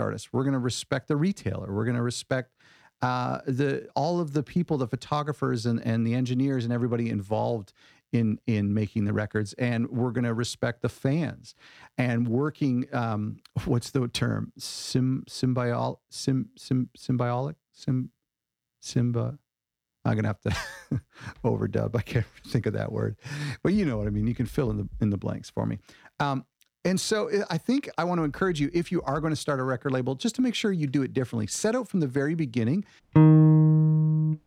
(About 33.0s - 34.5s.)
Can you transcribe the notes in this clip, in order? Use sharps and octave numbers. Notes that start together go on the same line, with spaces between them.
D#3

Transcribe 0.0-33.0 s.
artists. We're going to respect the retailer. We're going to respect uh, the all of the people, the photographers and, and the engineers and everybody involved in in making the records, and we're going to respect the fans and working. Um, what's the term? Sim symbiol sim sim symbiotic sim symba. I'm gonna have to overdub. I can't think of that word, but you know what I mean. You can fill in the in the blanks for me. Um, and so uh, I think I want to encourage you, if you are going to start a record label, just to make sure you do it differently. Set out from the very beginning,